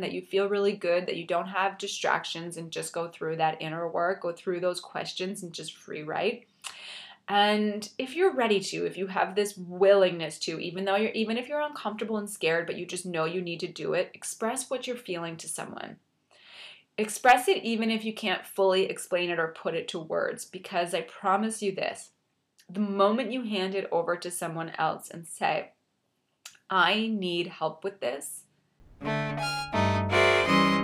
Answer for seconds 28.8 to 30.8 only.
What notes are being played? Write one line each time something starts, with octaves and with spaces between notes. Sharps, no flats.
D3 A3
G#5 F6
G2 A3 D#4
F#4 G#4 A#4 C5 D5 E5
E3 G3 C#4 D#5 C6